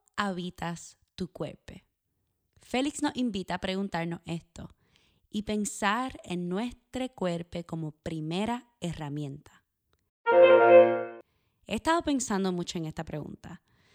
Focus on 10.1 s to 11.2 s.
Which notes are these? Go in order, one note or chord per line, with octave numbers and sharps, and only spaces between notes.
A#4
A#2 C5
C5
A#4
A#2
C5